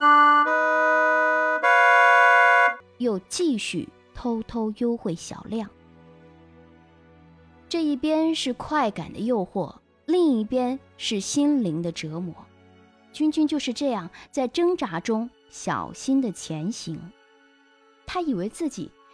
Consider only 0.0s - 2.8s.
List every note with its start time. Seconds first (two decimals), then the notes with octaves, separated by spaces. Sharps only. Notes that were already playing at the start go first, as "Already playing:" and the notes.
0.01 D4 F#6
0.46 D#4 B4
1.63 B4 C#5 F5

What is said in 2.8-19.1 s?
又继续偷偷幽会小亮。这一边是快感的诱惑，另一边是心灵的折磨。君君就是这样在挣扎中小心的前行。他以为自己